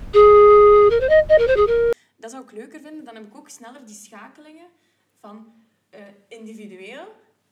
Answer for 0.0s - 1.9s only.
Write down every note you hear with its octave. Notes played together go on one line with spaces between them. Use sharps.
G#4
A#4
C5
D#5
D#5
A#4
C5
G#4
A#4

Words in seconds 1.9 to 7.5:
Dat zou ik leuker vinden. Dan heb ik ook sneller die schakelingen van eh, individueel,